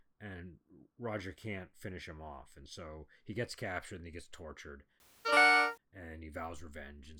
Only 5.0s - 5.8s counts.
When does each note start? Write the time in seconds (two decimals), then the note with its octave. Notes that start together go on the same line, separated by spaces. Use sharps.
5.24 A#4
5.29 D5
5.33 D4
5.37 F#5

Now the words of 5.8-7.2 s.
and he vows revenge, and